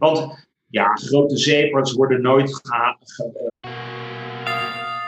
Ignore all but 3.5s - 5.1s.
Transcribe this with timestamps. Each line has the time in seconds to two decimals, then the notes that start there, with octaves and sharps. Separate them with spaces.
3.64 B2 A#3 F#4
4.47 F5 D#6 A6 C7